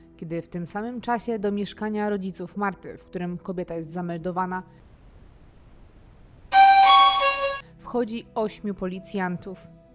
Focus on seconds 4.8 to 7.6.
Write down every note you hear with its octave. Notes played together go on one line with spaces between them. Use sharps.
G5
C#6
C#5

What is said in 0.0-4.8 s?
kiedy w tym samym czasie do mieszkania rodziców Marty, w którym kobieta jest zameldowana,